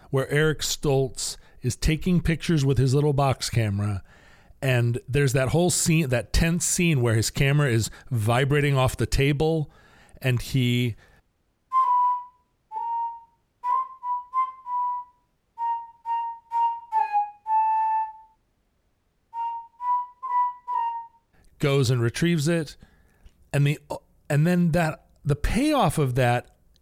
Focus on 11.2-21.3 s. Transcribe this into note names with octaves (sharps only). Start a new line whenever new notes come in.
C6
B5
A5
A#5
B5
C6
B5
C6
B5
A#5
A#5
A#5
A5
G#5
A5
A#5
B5
C6
B5
B5
A#5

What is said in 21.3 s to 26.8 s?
goes and retrieves it and the and then that the payoff of that